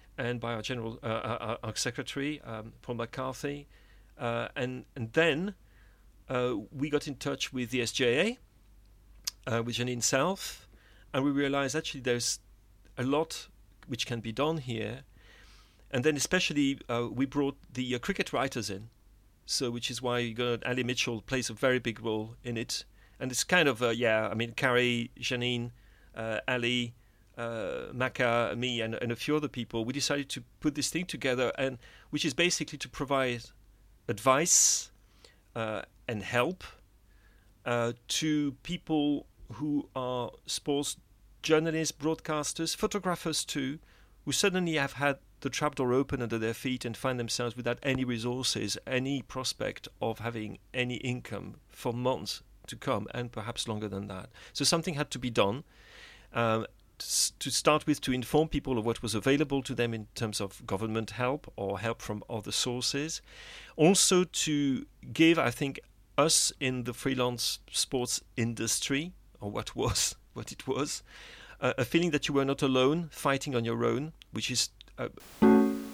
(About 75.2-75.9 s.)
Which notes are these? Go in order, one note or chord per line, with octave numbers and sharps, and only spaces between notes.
A3 C#4 F#4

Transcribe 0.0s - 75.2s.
and by our general, uh, uh our, our, secretary, um, Paul McCarthy. Uh, and, and then uh, we got in touch with the SJA, uh, with Janine Self, and we realized actually there's a lot which can be done here. and then especially uh, we brought the uh, cricket writers in, so which is why you got Ali Mitchell plays a very big role in it, and it's kind of uh, yeah, I mean Carrie, Janine, uh, Ali, uh, Maka, me, and, and a few other people. We decided to put this thing together, and which is basically to provide advice uh, and help uh, to people who are sports journalists, broadcasters, photographers too, who suddenly have had the trapdoor open under their feet and find themselves without any resources, any prospect of having any income for months to come, and perhaps longer than that. So something had to be done. Um, to start with, to inform people of what was available to them in terms of government help or help from other sources. Also, to give, I think, us in the freelance sports industry, or what was what it was, uh, a feeling that you were not alone, fighting on your own, which is a,